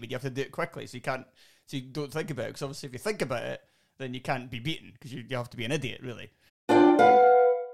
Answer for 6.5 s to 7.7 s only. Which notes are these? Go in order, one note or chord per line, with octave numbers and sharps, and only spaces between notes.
D4 F4 D5 G5
B4 F5 F#5